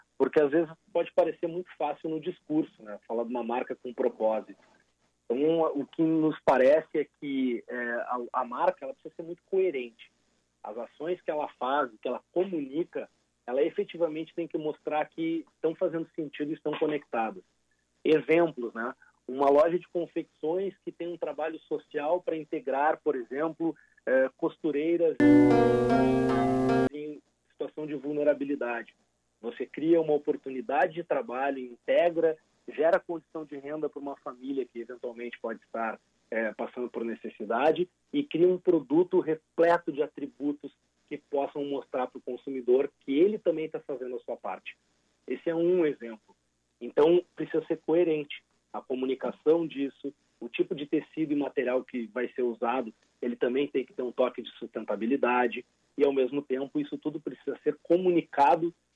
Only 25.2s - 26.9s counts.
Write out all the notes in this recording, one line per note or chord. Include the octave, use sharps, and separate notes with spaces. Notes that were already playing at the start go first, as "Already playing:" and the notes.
Already playing: B2 D4
A#3
C3 A#3
A#2
A#3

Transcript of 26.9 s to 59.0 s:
em situação de vulnerabilidade. Você cria uma oportunidade de trabalho, integra, gera condição de renda para uma família que eventualmente pode estar é, passando por necessidade e cria um produto repleto de atributos que possam mostrar para o consumidor que ele também está fazendo a sua parte. Esse é um exemplo. Então, precisa ser coerente a comunicação disso, o tipo de tecido e material que vai ser usado, ele também tem que ter um toque de sustentabilidade e, ao mesmo tempo, isso tudo precisa ser comunicado